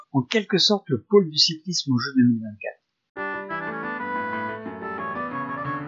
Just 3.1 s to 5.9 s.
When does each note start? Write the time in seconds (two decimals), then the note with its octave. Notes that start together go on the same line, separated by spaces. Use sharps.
3.17 G3 D4
3.34 G3
3.50 E3 E4
3.61 D4
3.67 A3 C#4
3.83 B3 D4
3.99 G2 B4
4.16 A2
4.33 A2
4.49 A3
4.66 F#2
4.82 G3 A4
4.98 A1 C#5
5.15 B3 D5
5.31 C#3 C#5
5.48 E1 C#5
5.56 D5
5.65 D3 C#5